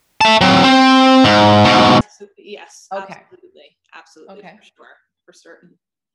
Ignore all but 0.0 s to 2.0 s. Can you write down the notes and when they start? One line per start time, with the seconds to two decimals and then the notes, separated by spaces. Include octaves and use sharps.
0.21 E5 A5
0.41 F#3 C4
0.64 C4 C5
1.24 G#2
1.65 G#2 B2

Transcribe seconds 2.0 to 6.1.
Absolutely. Yes. Okay. Absolutely. Absolutely. Okay. For sure. For certain.